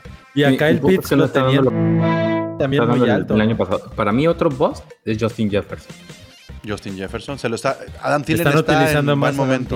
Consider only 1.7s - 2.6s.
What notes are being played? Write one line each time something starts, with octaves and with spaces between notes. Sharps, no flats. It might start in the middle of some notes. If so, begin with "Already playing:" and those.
Already playing: A2 E3
E4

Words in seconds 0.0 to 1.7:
Y a Mi- Kyle mi punto es Pitts que no lo está dando tenían lo